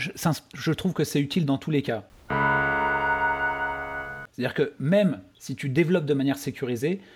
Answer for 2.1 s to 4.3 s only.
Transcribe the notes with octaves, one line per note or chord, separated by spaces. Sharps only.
C#2 A4 F#5 A#5 B5